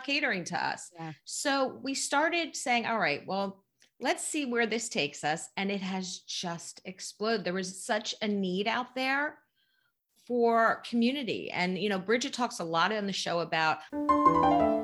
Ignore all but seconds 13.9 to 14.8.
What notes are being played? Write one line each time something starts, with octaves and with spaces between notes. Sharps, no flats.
D4
D4 C6
E3 C6
B5
D4 G5
F5
A3 E5